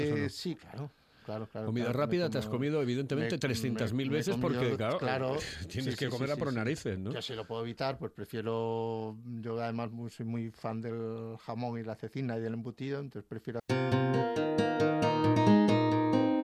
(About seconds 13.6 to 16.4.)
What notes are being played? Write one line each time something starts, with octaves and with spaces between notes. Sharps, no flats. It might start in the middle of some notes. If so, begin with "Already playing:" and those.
C3 F4
C3
A#3
D#3
A#3
D#3
A#2 D#4
A#2
D#4
G#3
A#2 D#4
A#2
C4